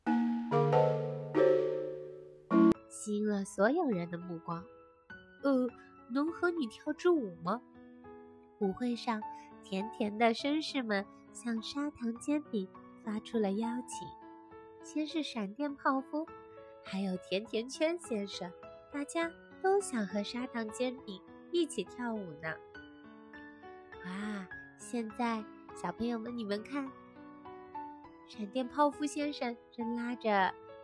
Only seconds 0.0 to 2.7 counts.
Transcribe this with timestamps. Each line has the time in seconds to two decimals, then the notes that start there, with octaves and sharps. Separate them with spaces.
0.07 A#3 D#4 G#5
0.51 D3 G#4 A#4 F5 D6
0.72 A4 B4 C5 D#5 F#5 A5
1.35 D#4 F#4 G4 A4 C5 C#5
2.51 F#3 A3 C#4 E4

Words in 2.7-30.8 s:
吸引了所有人的目光。呃，能和你跳支舞吗？舞会上，甜甜的绅士们向砂糖煎饼发出了邀请。先是闪电泡芙，还有甜甜圈先生，大家都想和砂糖煎饼一起跳舞呢。哇，现在！小朋友们，你们看，闪电泡芙先生正拉着